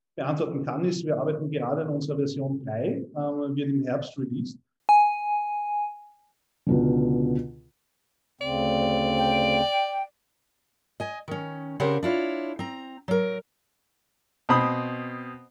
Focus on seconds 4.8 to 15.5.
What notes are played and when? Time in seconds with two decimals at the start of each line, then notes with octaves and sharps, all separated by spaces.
4.89 G#5
6.66 C#2 B2 D3
8.41 D2 C#3 C4 D5
9.17 G5
11.00 D#5 G#5
11.28 D#3 C#4
11.80 C#3 C4 G4 A#4 C5 F#5
12.03 D4 E4 F4 C#5
12.59 C4 A#5
13.08 F#3 A#4
14.49 B2 C4 C5 B5 D#6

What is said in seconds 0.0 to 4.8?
beantworten kann, ist, wir arbeiten gerade an unserer Version 3, ähm, wird im Herbst released.